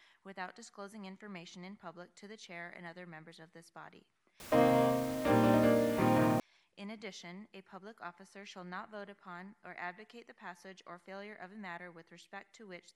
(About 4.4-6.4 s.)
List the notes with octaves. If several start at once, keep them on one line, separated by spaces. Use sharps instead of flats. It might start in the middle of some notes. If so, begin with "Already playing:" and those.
C3 D#3 A#3 C4 D#4
A#2 G3 A#3 C4 D4 D#4
D4
D#4
A#3 D4
A#2 D#3 F3 G3 C4 D#4
C3 D#3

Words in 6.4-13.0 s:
In addition, a public officer shall not vote upon or advocate the passage or failure of a matter with respect to which